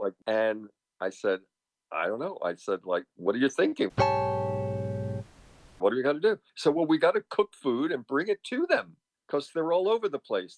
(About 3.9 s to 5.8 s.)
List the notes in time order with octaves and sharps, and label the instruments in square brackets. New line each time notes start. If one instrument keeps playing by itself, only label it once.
[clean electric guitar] B1 G#2 G4 C#5 G#5 A5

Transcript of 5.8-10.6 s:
What are we going to do? So, well, we got to cook food and bring it to them because they're all over the place.